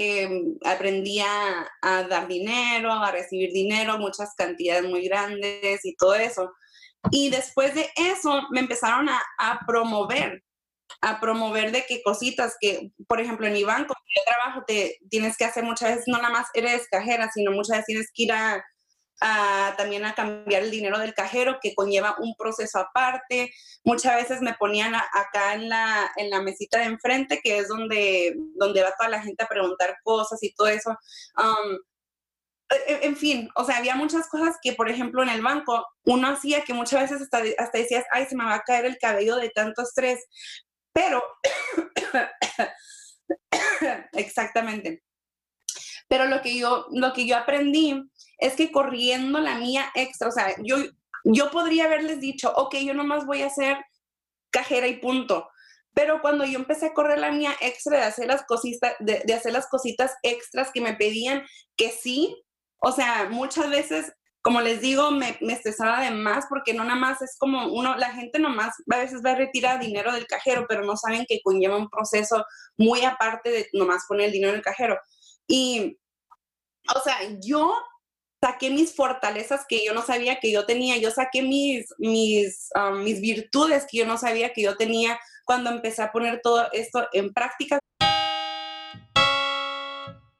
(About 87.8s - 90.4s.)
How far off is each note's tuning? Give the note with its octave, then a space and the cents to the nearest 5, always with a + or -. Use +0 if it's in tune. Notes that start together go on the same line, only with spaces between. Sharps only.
D#4 +30 G#5 -45
C#4 +0 E5 +0